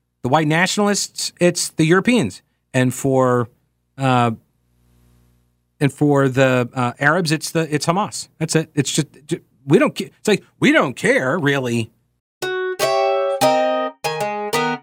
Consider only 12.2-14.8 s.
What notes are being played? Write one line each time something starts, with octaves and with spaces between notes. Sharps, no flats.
F#4
G4 C#5 D#5 E5
C4 A#4 D#5
D#3 G#5
G#3
D#3 B3 A#4